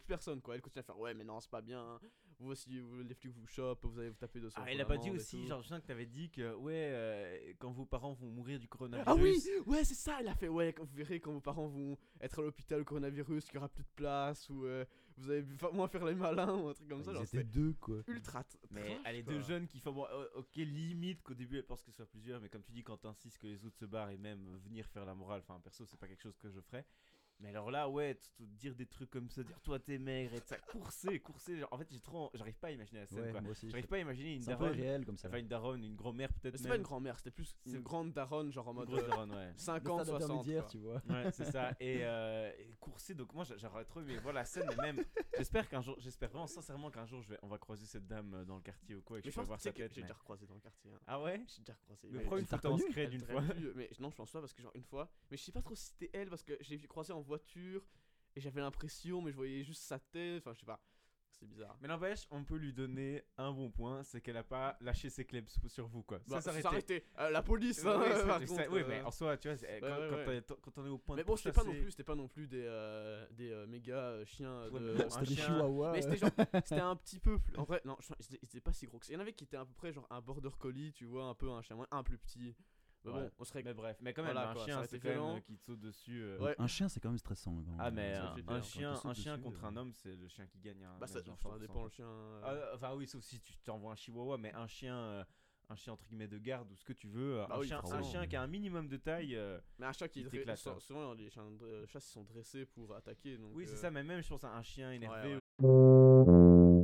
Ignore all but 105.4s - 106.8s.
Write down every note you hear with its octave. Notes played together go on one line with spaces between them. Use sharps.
C3
F2